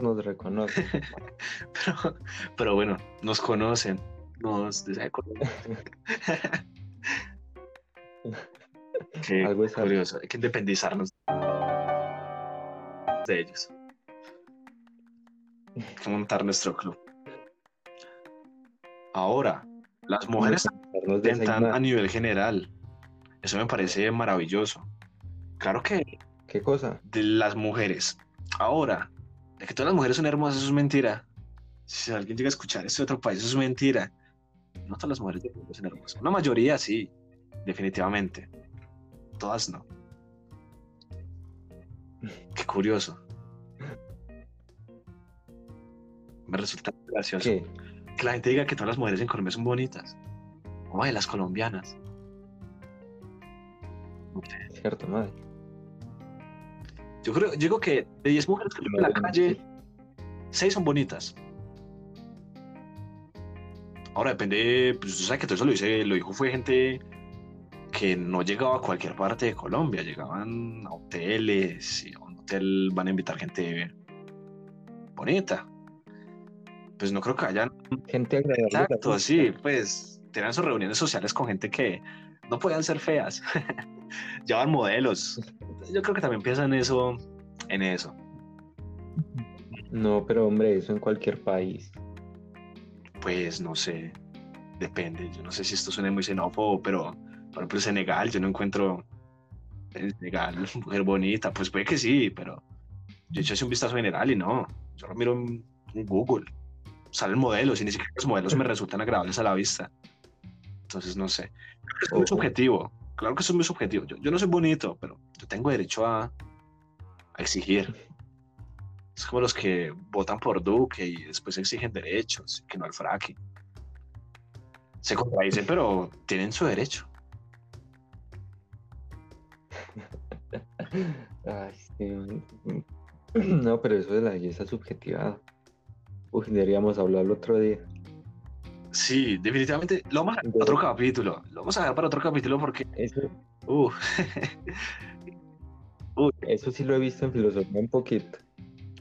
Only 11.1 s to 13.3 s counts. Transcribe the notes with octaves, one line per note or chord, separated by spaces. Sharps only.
F#2 D3 F#3 D#5 G5
D5
C5 D#5
G5
D5 F#5
D5 F#5
D#5 G5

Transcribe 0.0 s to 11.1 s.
nos reconocen. Pero, pero bueno, nos conocen, nos. Qué Algo es curioso, hay que independizarnos